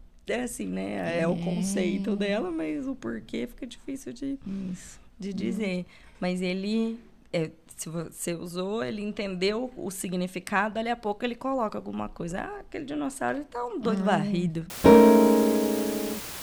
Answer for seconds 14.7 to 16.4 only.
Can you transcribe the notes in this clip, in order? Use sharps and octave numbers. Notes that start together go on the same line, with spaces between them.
G#3 A3 C#4 D#4 A#4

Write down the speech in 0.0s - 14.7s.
é assim, né? É, o conceito dela, mas o porquê fica difícil de, Isso. de dizer. Mas ele, é, se você usou, ele entendeu o significado, dali a pouco ele coloca alguma coisa. Ah, aquele dinossauro ele tá um doido varrido.